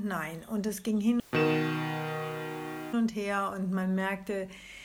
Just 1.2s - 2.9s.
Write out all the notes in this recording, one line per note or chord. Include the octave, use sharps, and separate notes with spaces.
B2 D#3 E7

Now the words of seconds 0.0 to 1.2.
nein. Und es ging hin